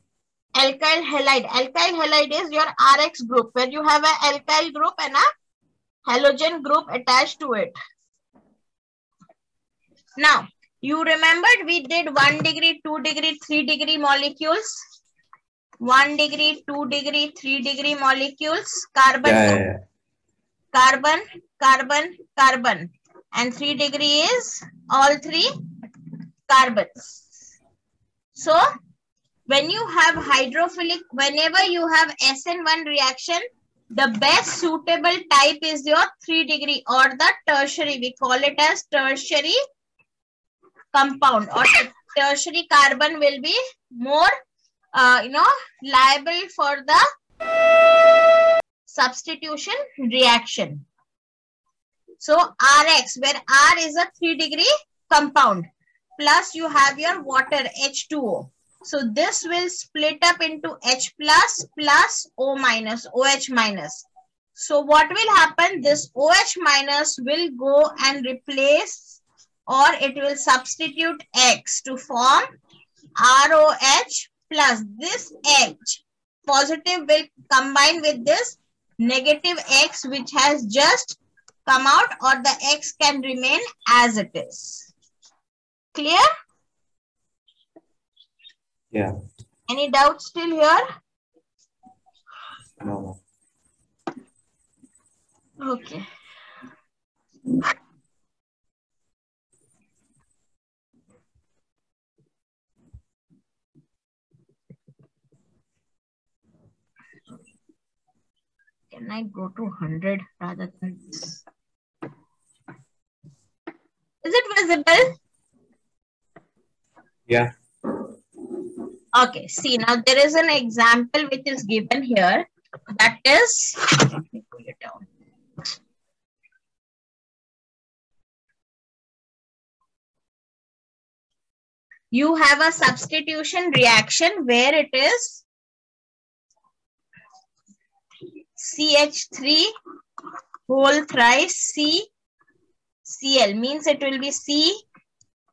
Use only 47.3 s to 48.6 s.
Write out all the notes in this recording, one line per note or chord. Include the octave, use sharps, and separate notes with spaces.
E5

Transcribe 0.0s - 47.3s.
alkyl halide. Alkyl halide is your RX group where you have an alkyl group and a halogen group attached to it. Now, you remembered we did 1 degree, 2 degree, 3 degree molecules. 1 degree, 2 degree, 3 degree molecules, carbon, yeah, yeah, carbon, carbon, carbon. And 3 degree is all three carbons. So, when you have hydrophilic, whenever you have SN1 reaction, the best suitable type is your 3 degree or the tertiary. We call it as tertiary compound or tertiary carbon will be more uh, you know, liable for the